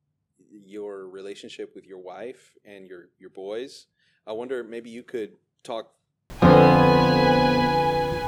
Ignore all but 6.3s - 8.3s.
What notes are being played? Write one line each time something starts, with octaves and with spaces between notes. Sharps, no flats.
F2 D3 F3 B3 B4 C5 G#5